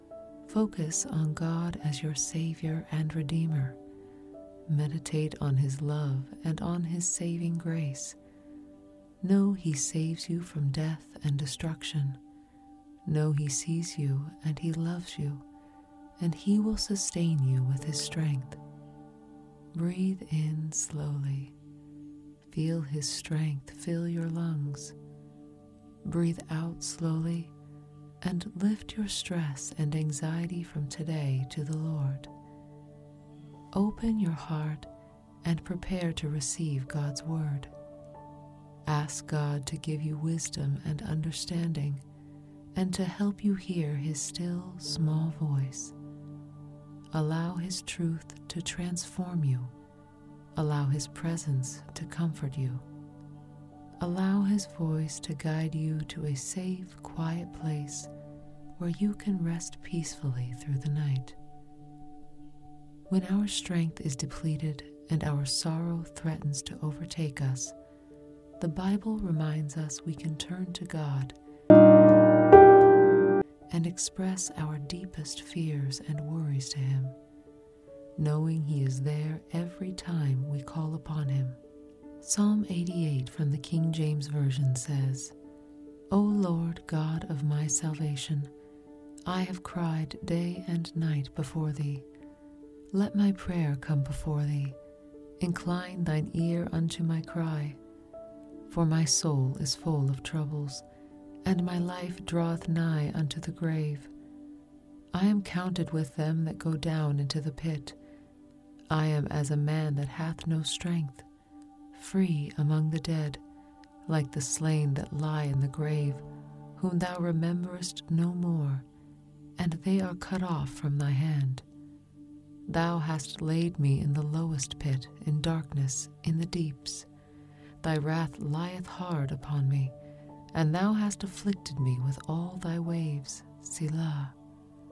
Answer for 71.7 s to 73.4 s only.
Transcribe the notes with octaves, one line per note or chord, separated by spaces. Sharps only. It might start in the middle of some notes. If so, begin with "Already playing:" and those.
Already playing: A#2 G3 D4 D#4
G4